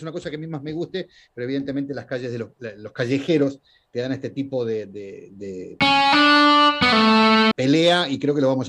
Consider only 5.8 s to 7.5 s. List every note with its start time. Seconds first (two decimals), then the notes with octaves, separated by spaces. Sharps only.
5.82 C#4
6.12 D4
6.82 B3
6.92 A3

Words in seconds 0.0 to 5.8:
una cosa que a mí más me guste, pero evidentemente las calles de los callejeros te dan este tipo de,